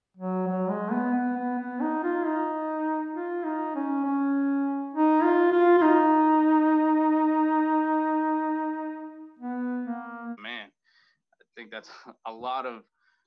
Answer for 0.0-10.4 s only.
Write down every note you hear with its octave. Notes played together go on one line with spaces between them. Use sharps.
F#3
F#3
G#3
B3
B3
B3
B3
D#4
F4
D#4
F4
D#4
C#4
C#4
D#4
F4
F4
F4
D#4
B3
A#3